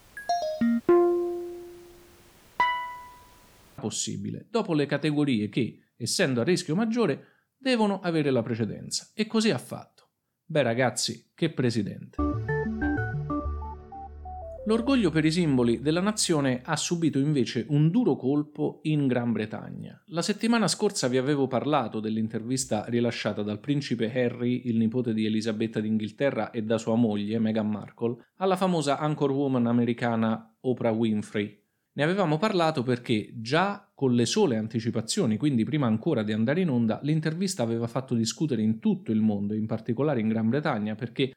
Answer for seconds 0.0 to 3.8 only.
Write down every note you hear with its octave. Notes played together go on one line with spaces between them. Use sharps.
G#6
F5
D#5
A#3
F4
B5